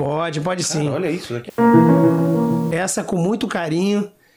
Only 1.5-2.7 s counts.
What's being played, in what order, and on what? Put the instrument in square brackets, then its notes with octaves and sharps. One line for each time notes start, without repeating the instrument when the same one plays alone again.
[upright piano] A#3
E3
C#4
E3
C#4
A#3
E3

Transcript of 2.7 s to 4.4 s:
Essa com muito carinho.